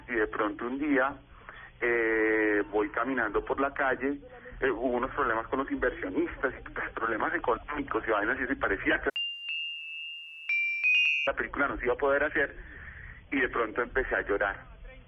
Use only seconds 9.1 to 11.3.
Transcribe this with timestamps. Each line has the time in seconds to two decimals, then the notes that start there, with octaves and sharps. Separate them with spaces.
9.16 F7
9.49 E7
10.49 D7
10.84 D#7
10.95 F7
11.05 E7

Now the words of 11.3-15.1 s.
la película no se iba a poder hacer. Y de pronto empecé a llorar.